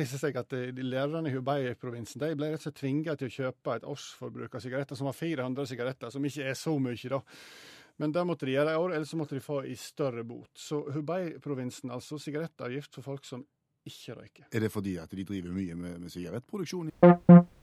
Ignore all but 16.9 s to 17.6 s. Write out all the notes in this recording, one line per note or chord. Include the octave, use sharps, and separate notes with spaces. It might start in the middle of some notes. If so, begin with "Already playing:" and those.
F3
F3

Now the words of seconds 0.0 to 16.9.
viser det seg at de, de lærerne i Hubei-provinsen de ble rett og slett tvinga til å kjøpe et årsforbruk av sigaretter, som var 400 sigaretter, som ikke er så mye, da. Men det måtte de gjøre i år, ellers måtte de få i større bot. Så Hubei-provinsen, altså sigarettavgift for folk som ikke røyker. Er det fordi at de driver mye med, med sigarettproduksjon